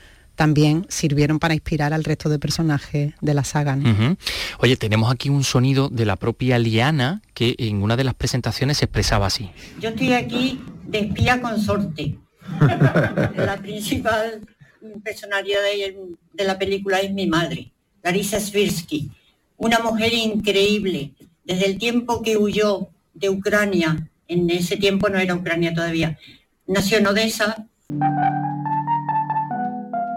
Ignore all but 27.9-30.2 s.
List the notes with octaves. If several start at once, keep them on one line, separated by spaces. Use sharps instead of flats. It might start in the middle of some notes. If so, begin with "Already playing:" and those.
Already playing: D3 F#3 B3 D4
G5
F#5
G5
G#5
A5
A#5
A5
A5
F3 G#3 B3 F#5
F5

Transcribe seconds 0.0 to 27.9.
también sirvieron para inspirar al resto de personajes de la saga. Oye, tenemos aquí un sonido de la propia Liana que en una de las presentaciones se expresaba así. Yo estoy aquí de espía consorte. la principal personalidad de, de, la película es mi madre, Larisa Svirsky, una mujer increíble. Desde el tiempo que huyó de Ucrania, en ese tiempo no era Ucrania todavía, nació en Odessa,